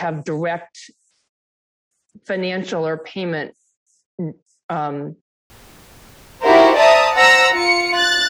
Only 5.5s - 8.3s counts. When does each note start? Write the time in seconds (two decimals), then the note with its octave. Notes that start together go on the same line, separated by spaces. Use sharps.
6.43 D#4 E4 F#4 G4 A#4 C5
6.77 C5 D5 E5 A5 A#5 D#6
7.15 C5 F#5 A#5 E6 A#6
7.54 F4 C#7
7.94 F#6 A6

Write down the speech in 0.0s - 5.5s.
have direct financial or payment um,